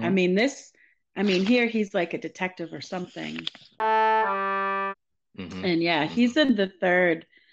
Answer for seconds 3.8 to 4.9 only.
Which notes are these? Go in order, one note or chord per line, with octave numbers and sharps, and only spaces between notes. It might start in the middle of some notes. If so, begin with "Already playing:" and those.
Already playing: A3
G3